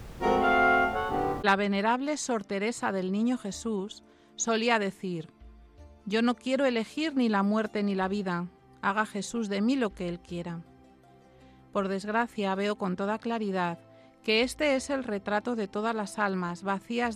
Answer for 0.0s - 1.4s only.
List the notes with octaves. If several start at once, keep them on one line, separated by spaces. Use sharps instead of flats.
F3 G#3 A3 C4 F#4 A#4
F5
A4 C#5 F#5
F#2 A2 D3 B3 G4